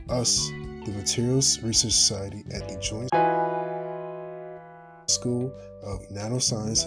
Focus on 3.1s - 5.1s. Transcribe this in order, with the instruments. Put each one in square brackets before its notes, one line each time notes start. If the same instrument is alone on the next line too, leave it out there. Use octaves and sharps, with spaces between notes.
[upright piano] E3 F4 B4 [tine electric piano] F#4 D#5 [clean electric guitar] G#5